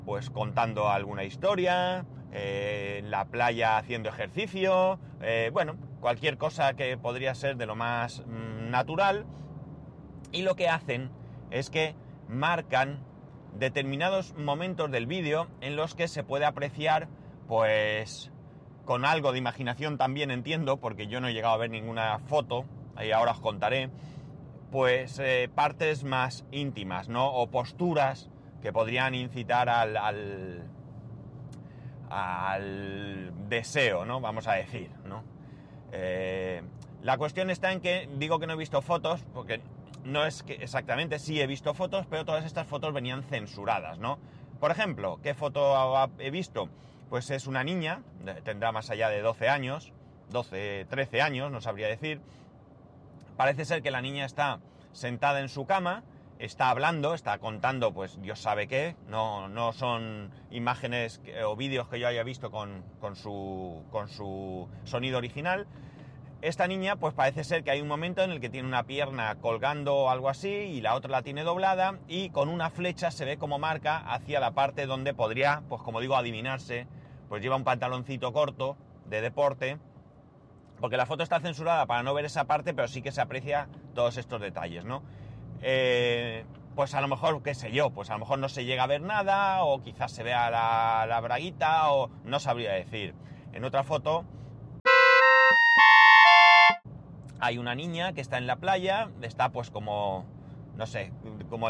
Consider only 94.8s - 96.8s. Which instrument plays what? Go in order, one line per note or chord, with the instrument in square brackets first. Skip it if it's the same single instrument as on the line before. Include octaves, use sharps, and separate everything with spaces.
[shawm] B4 [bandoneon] C5 E6
[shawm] A#5
[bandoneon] A5 C6 C#6
[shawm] F5